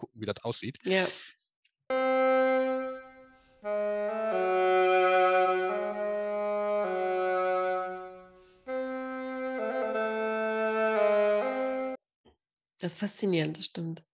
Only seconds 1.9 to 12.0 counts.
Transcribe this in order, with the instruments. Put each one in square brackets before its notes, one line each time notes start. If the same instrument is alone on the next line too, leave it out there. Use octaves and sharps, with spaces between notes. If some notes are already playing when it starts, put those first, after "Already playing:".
Already playing: [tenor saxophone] C4
G#3
A3
F#3
F#3
G#3
G#3
F#3
C4
A3
C4
A3
A3
G#3
C4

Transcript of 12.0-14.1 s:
Das ist faszinierend, das stimmt.